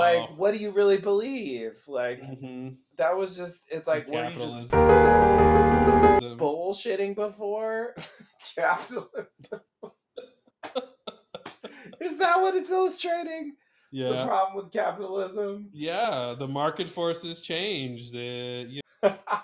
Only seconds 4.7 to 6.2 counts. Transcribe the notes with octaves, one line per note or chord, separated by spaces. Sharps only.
D#2 G4 A#4
G#4 B4
G3 G#4
G4
D#2 G#4
G#4
B3 G4
G#4
G3 G#4